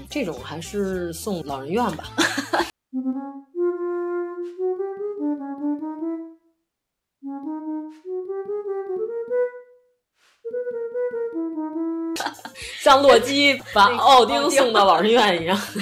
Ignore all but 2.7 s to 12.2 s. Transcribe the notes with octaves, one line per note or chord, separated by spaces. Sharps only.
C4
C4
C#4
F4
F4
F#4
G4
G#4
D4
C#4
D4
D#4
E4
C#4
D#4
D#4
F#4
G4
G#4
G4
F#4
A4
A#4
B4
A#4
B4
B4
A#4
B4
A#4
E4
D#4
E4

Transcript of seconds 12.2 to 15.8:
像洛基把奥丁送到老人院一样，